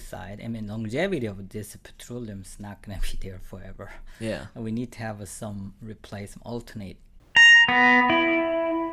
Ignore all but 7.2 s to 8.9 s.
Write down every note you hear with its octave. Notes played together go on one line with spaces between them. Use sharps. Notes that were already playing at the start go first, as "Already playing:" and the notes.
A#5
B3
E4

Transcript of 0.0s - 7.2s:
side i mean longevity of this petroleum is not going to be there forever Yeah. and we need to have some replace alternate